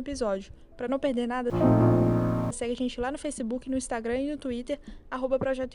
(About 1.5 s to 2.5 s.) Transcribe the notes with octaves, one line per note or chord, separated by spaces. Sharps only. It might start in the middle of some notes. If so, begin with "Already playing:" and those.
Already playing: A#1
A#2 A3 C4 D#4
A#1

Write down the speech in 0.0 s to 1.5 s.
episódio. Para não perder nada,